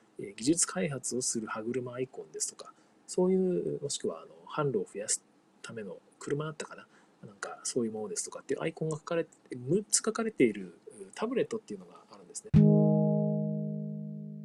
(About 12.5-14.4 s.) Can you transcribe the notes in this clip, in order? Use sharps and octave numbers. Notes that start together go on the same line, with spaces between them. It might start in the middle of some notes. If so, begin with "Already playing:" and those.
D#3 G#3